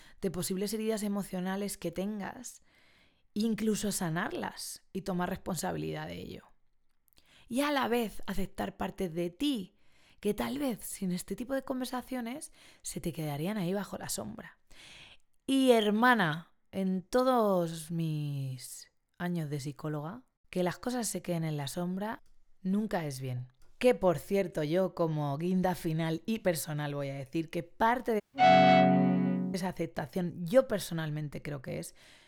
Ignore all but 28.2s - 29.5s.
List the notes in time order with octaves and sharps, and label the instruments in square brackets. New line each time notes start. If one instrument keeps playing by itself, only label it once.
[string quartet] C#3 F#3 B3 E5 F#5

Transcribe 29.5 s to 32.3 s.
esa aceptación yo personalmente creo que es